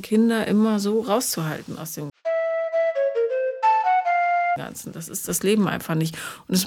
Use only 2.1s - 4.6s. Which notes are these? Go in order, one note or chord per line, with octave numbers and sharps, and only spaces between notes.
E5
E5
C#5
A#4
C5
A5
F#5
F5